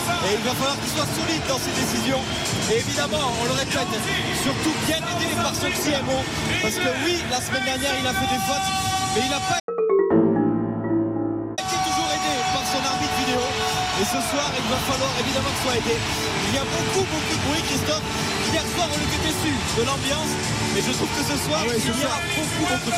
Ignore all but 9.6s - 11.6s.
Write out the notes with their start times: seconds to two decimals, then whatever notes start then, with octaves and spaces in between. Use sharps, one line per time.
9.68 A#4
9.78 A4
9.90 G4
9.99 F4
10.10 A1 A2 F3 A#3 E4
10.36 D4
10.84 F4
10.90 E4
11.16 D4